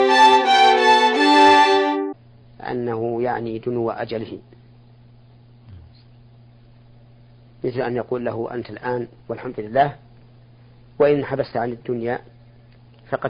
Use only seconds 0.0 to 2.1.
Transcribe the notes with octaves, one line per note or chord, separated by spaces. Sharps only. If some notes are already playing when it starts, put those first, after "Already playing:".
Already playing: C4 G4
A5
B3 F#4 A4 G5
A5
D4 G4 A5